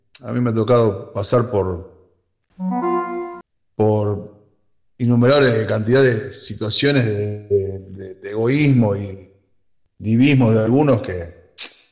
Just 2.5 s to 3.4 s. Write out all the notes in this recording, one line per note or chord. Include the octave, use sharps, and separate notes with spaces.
F#3
B3
F4